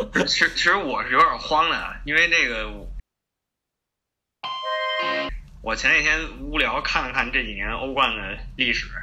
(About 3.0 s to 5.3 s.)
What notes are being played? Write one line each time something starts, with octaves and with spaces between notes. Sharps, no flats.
C6
C5 D#5
C#4 F4